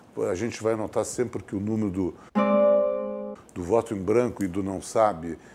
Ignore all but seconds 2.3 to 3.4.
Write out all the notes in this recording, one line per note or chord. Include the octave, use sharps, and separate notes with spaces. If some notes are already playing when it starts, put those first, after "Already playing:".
G#3 C4 D5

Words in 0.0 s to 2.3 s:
a gente vai notar sempre que o número do,